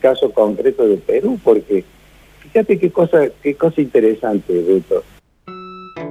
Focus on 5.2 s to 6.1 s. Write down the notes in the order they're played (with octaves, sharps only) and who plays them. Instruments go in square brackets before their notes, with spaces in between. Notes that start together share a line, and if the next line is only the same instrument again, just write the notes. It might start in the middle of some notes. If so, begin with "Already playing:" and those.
[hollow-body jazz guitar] F#3 [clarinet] E6
[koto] D3 E3 [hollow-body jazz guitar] F4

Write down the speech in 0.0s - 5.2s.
caso concreto de Perú, porque fíjate qué cosa, qué cosa interesante, Beto.